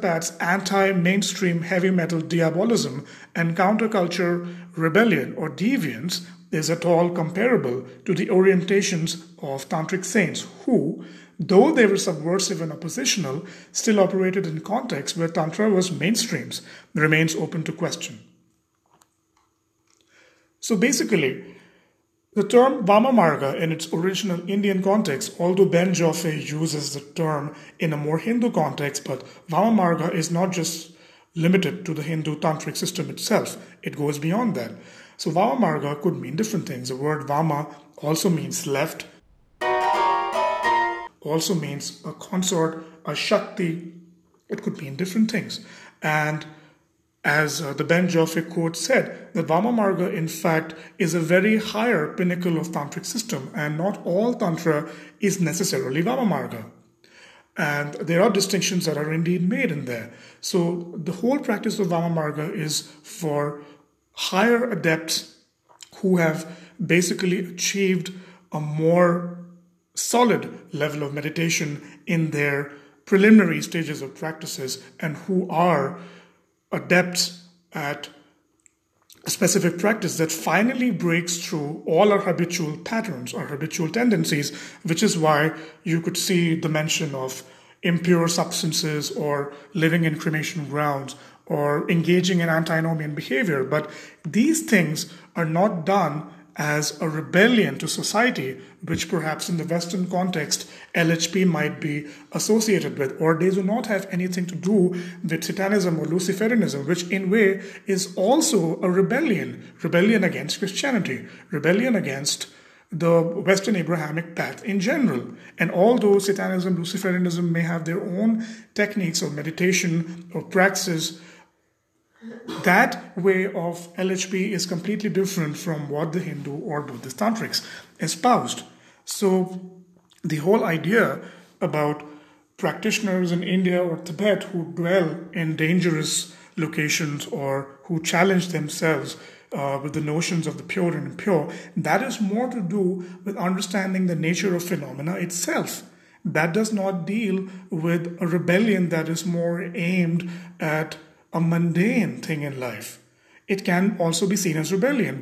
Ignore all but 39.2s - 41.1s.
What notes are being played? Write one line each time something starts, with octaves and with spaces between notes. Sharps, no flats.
D#4 F#4 B4 D#5
A#4 G5 G#5 B5
F4 G4 A#4 C#5
A4 D#5 E5 B5
F4 A#4 C6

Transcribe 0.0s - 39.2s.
path's anti mainstream heavy metal diabolism and counterculture rebellion or deviance is at all comparable to the orientations of tantric saints who, though they were subversive and oppositional, still operated in contexts where tantra was mainstreams, remains open to question. So basically, the term Vama Marga in its original Indian context, although Ben Joffe uses the term in a more Hindu context, but Vama Marga is not just limited to the Hindu tantric system itself. It goes beyond that. So Vama Marga could mean different things. The word Vama also means left,